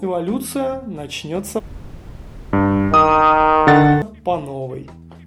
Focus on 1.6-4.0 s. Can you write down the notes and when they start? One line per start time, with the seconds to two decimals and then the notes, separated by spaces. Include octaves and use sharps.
2.53 G2
2.94 D#3 D#6
3.67 D3 F#5 A6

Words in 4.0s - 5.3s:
по новой.